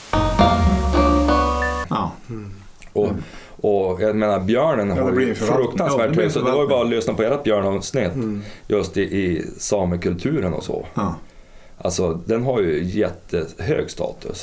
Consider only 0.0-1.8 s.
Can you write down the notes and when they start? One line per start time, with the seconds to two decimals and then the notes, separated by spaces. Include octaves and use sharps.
0.13 F1 A2 D#4
0.39 E2 G3 A#3 F5
0.63 C#2 F#3
0.93 F3 G#3 A#3 D4 C#5
1.28 B3 D5 C#6
1.62 A6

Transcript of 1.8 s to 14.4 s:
Ja. Och, och jag menar björnen Ja, har ju. Ja, fruktansvärt hög, så det var ju bara att lyssna på ert björnavsnitt Mm. just i, i samekulturen och så. Ja. Alltså den har ju jättehög status.